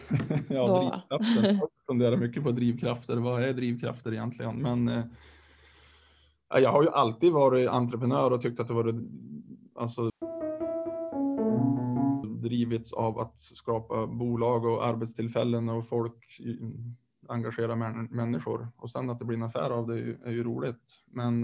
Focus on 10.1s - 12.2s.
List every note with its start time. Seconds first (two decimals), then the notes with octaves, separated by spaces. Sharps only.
10.22 E4
10.41 D#4
10.60 E4
10.86 E4
11.12 C#4
11.38 A3
11.48 B2
11.57 C#3
11.76 B2
11.96 C#3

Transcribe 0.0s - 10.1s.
ja drivkraften. Jag funderar mycket på drivkrafter. Vad är drivkrafter egentligen? Men eh, jag har ju alltid varit entreprenör och tyckt att det varit alltså,